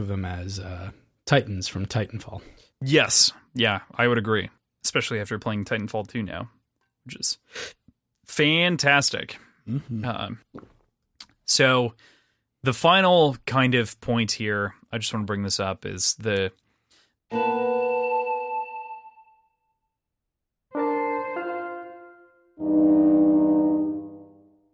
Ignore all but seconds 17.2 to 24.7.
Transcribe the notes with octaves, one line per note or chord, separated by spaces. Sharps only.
A#3 B3 B4 A5
D4 A#4 C5 A5
F4 F6
E2 G2 D#4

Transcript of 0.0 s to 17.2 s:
of them as uh, Titans from Titanfall. Yes. Yeah, I would agree. Especially after playing Titanfall 2 now, which is fantastic. Mm-hmm. Um, so, the final kind of point here, I just want to bring this up, is the